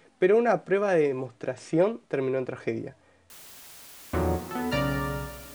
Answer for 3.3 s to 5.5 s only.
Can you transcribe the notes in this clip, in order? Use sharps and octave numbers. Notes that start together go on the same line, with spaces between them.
E2 A#2 D3 D#3 F3 F#3
B3 A4
B1 C#3 D5 A#5 F6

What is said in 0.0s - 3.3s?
pero una prueba de demostración terminó en tragedia,